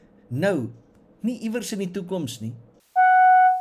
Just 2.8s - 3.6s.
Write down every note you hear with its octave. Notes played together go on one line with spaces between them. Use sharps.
F#5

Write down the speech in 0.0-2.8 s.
Nou, nie iewers in die toekoms nie,